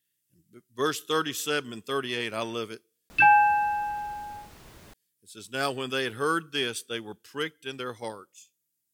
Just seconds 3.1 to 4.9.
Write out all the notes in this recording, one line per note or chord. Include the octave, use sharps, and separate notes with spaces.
G#5 G6 E7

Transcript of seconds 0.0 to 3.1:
Verse 37 and 38, I love it.